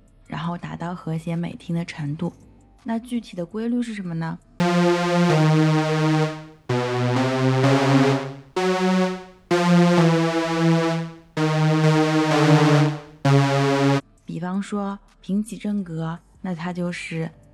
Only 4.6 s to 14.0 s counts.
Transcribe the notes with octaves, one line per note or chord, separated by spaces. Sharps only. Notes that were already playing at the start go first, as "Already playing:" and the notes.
Already playing: F3
D#3
B2
C3
C#3
F#3
F3
E3
D#3
D#3
D3
C#3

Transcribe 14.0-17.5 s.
比方说平起正格，那它就是。